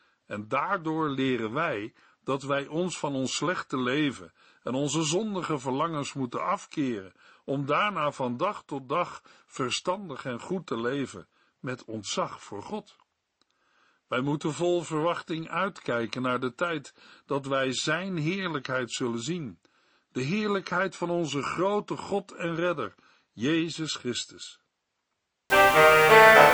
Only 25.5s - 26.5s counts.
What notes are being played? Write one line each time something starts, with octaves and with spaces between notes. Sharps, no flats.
C3 D4 G4
D#3
A3
A2 D3 D#3 B3 C4